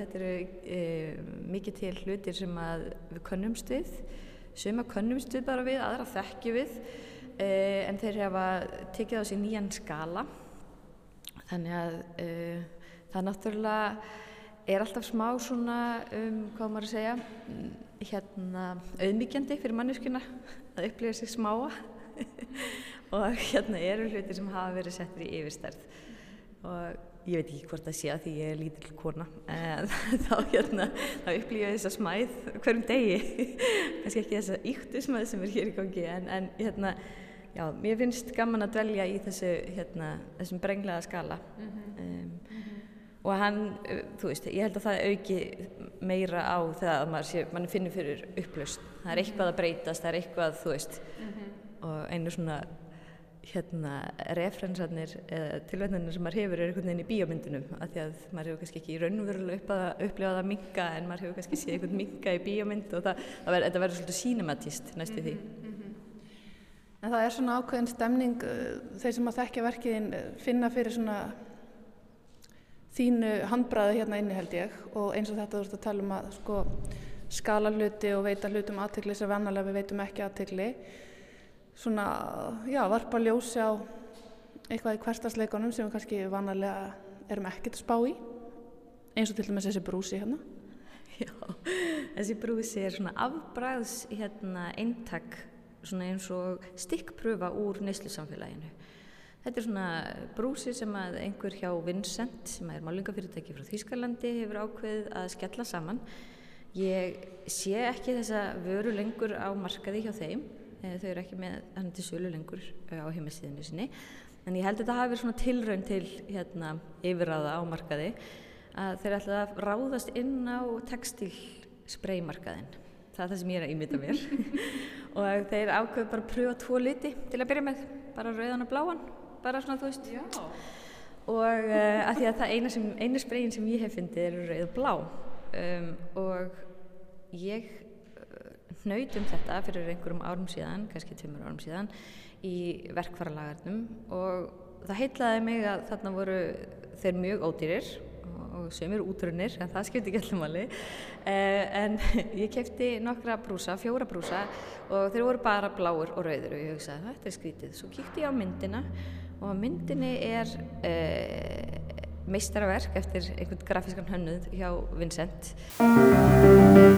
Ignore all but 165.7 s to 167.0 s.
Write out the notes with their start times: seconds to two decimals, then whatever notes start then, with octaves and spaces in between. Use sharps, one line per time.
165.80 A#3
165.96 C3
166.12 C2
166.27 C3
166.43 G3
166.59 G2
166.76 G3